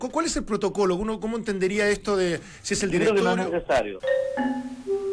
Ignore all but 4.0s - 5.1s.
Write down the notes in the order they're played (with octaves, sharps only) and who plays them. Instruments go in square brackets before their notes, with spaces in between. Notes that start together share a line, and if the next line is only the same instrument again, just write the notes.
[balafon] C5 C#5
B3 C4
[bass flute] G4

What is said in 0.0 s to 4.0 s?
cu- ¿Cuál es el protocolo? ¿Uno cómo entendería esto de si es el Yo creo que no es necesario.